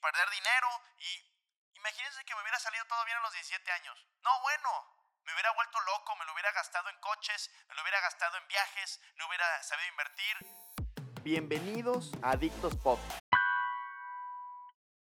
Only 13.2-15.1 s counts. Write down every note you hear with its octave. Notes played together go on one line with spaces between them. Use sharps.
B5 C#6 F#6 G6